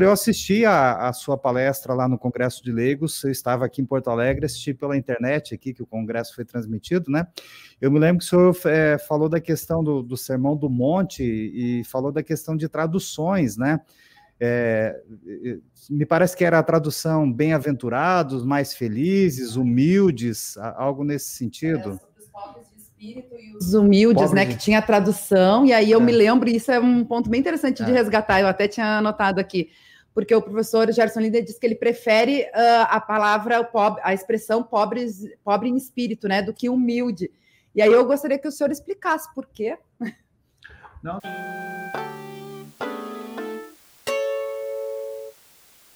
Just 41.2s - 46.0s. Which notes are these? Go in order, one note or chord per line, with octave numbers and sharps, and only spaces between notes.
F3 F#3 G#3 G5
D2 F#3 G4 A4
A3 B3 C#4 D4 G4 G#4 B4
D#4 F4 A4
A4 C#5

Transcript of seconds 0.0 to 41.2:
eu assisti a, a sua palestra lá no Congresso de Leigos, eu estava aqui em Porto Alegre, assisti pela internet aqui, que o congresso foi transmitido, né? Eu me lembro que o senhor é, falou da questão do, do Sermão do Monte e falou da questão de traduções, né? É, me parece que era a tradução bem-aventurados, mais felizes, humildes, algo nesse sentido. É, os pobres de espírito e os humildes, pobres né, de... que tinha a tradução, e aí eu é. me lembro, e isso é um ponto bem interessante de é. resgatar, eu até tinha anotado aqui, porque o professor Gerson Linder disse que ele prefere uh, a palavra, pobre, a expressão pobres, pobre em espírito, né, do que humilde. E aí eu gostaria que o senhor explicasse por quê. Não,